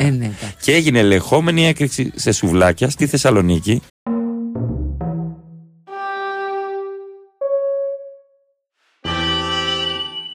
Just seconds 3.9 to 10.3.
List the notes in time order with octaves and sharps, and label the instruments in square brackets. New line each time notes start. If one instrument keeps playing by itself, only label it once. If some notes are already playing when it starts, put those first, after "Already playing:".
[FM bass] A#3
A#2
C#2
E3
[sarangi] G4
[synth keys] C#5
[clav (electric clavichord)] E2 [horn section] A3 C4 G4 [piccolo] F#7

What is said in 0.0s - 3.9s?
Ε, ναι, εντάξει. και έγινε ελεγχόμενη έκρηξη σε σουβλάκια στη Θεσσαλονίκη.